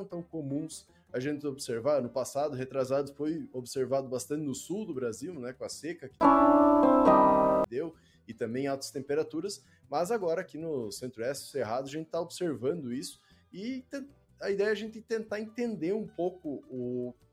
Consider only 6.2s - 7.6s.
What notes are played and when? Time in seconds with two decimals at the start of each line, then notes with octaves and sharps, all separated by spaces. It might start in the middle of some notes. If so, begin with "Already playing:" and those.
6.21 C#4 D4 E4
6.83 C4
7.05 D#3 G3 D#5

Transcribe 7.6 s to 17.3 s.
deu e também altas temperaturas, mas agora aqui no Centro-Oeste, Cerrado, a gente está observando isso e a ideia é a gente tentar entender um pouco o